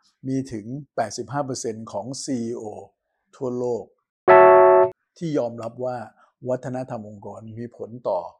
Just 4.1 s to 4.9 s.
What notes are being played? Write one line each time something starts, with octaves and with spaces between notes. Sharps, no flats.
F#4 C#5 E5 A5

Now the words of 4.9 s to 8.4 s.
ที่ยอมรับว่าวัฒนธรรมองค์กรมีผลต่อ